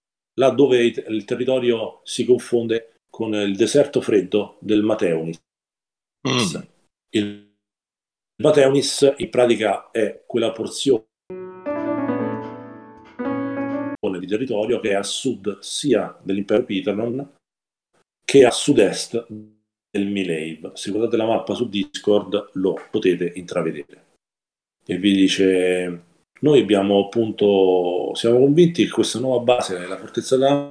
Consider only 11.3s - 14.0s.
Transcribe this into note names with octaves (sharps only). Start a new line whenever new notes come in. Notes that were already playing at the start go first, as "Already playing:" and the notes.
Already playing: F#3
D4
E4
D4
C#4
B3
A3
B3
C#4
C#4
D4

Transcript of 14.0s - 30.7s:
di territorio che è a sud sia dell'impero Pitanon che a sud-est del Milave. Se guardate la mappa su Discord lo potete intravedere. E vi dice, noi abbiamo appunto, siamo convinti che questa nuova base, la fortezza